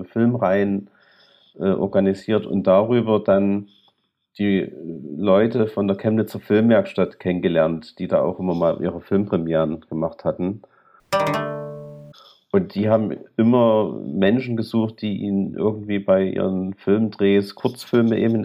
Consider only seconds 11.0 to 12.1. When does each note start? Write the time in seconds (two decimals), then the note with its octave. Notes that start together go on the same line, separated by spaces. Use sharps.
11.13 G3
11.20 D#3
11.27 D3
11.34 A3